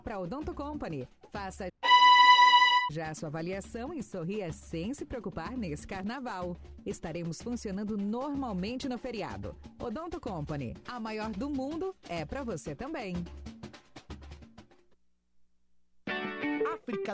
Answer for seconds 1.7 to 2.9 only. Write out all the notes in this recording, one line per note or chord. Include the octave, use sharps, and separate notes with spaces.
B5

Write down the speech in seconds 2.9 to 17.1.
já sua avaliação e sorria sem se preocupar nesse carnaval. Estaremos funcionando normalmente no feriado. Odonto Company, a maior do mundo, é para você também. África